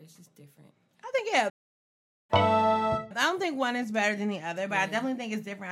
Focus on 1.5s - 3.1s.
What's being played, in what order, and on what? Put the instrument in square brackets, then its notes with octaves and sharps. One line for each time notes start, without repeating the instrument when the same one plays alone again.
[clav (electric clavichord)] G2 F#5 [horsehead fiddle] A3 A5 [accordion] E5